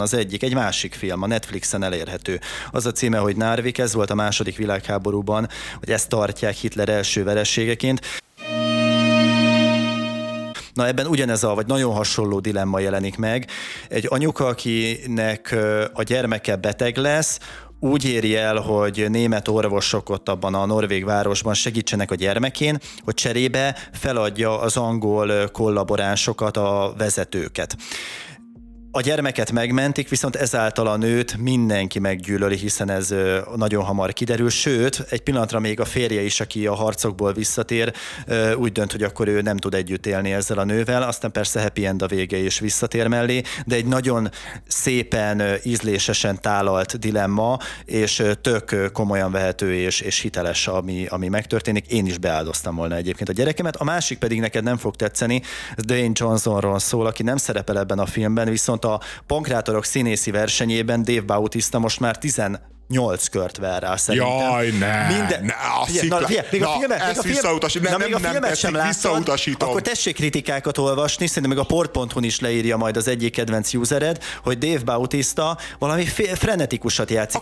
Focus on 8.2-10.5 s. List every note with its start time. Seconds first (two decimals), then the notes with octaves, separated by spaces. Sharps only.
8.43 A#2 D#4 D#5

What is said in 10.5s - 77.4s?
Na ebben ugyanez a, vagy nagyon hasonló dilemma jelenik meg. Egy anyuka, akinek a gyermeke beteg lesz, úgy éri el, hogy német orvosok ott abban a norvég városban segítsenek a gyermekén, hogy cserébe feladja az angol kollaboránsokat, a vezetőket. A gyermeket megmentik, viszont ezáltal a nőt mindenki meggyűlöli, hiszen ez nagyon hamar kiderül. Sőt, egy pillanatra még a férje is, aki a harcokból visszatér, úgy dönt, hogy akkor ő nem tud együtt élni ezzel a nővel. Aztán persze happy end a vége és visszatér mellé, de egy nagyon szépen, ízlésesen tálalt dilemma, és tök komolyan vehető és, és hiteles, ami, ami megtörténik. Én is beáldoztam volna egyébként a gyerekemet. A másik pedig neked nem fog tetszeni, Dwayne Johnsonról szól, aki nem szerepel ebben a filmben, viszont viszont a pankrátorok színészi versenyében Dave Bautista most már 10 nyolc kört ver rá szerintem. Jaj, ne, Minden, ne, a szikla, na, figyelj, még na, a filmet, még a, film, na, nem, még a filmet nem, sem láttad, akkor tessék kritikákat olvasni, szerintem még a port.hu is leírja majd az egyik kedvenc usered, hogy Dave Bautista valami frenetikusat játszik.